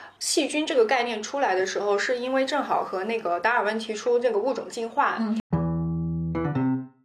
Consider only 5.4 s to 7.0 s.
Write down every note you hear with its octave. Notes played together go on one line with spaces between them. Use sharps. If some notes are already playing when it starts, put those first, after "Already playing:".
E2 E3
E3
D3
C3